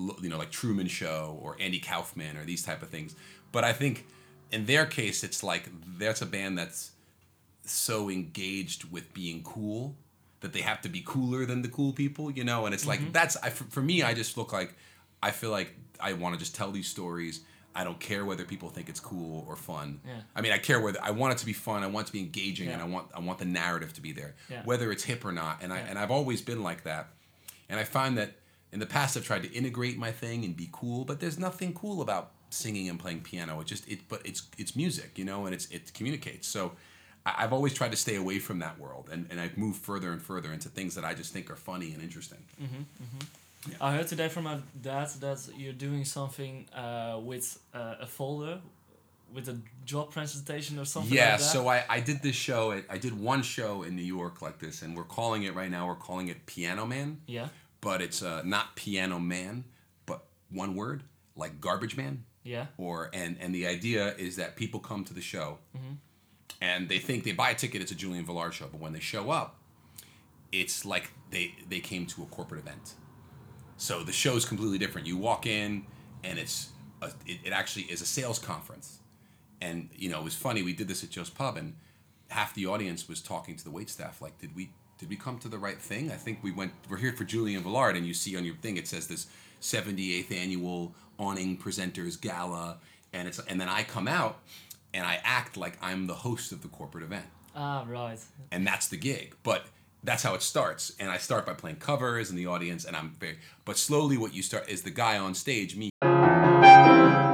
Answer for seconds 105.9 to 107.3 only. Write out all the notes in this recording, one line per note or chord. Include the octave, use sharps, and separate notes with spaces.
C#3 F3
E2
C#3 F3
C#3 G5
E3 G3 C4 E4
C#3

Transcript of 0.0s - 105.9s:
you know, like Truman Show or Andy Kaufman or these type of things. But I think in their case it's like that's a band that's so engaged with being cool that they have to be cooler than the cool people, you know, and it's like mm-hmm. that's I, for, for me I just look like I feel like I want to just tell these stories. I don't care whether people think it's cool or fun. Yeah. I mean, I care whether I want it to be fun. I want it to be engaging, yeah. and I want I want the narrative to be there, yeah. whether it's hip or not. And I and I've always been like that. And I find that in the past I've tried to integrate my thing and be cool, but there's nothing cool about singing and playing piano. It just it but it's it's music, you know, and it's it communicates. So I- I've always tried to stay away from that world, and, and I've moved further and further into things that I just think are funny and interesting. Mm-hmm, mm-hmm. I heard today from my dad that you're doing something uh, with uh, a folder, with a job presentation or something Yeah, like that. so I, I did this show. At, I did one show in New York like this, and we're calling it right now. We're calling it Piano Man, yeah, but it's uh, not Piano Man, but one word like Garbage Man. yeah, Or and and the idea is that people come to the show, and they think they buy a ticket. It's a Julian Velard show, but when they show up, it's like they they came to a corporate event. So the show is completely different. You walk in, and it's a, it, it actually is a sales conference. And you know, it was funny. We did this at Joe's Pub, and half the audience was talking to the wait staff, like, "Did we did we come to the right thing? I think we went. We're here for Julian Velard, and you see on your thing it says this 78th annual awning presenters gala, and it's and then I come out, and I act like I'm the host of the corporate event ah, right, and that's the gig. But that's how it starts. And I start by playing covers in the audience, and I'm very. But slowly, what you start is the guy on stage, me.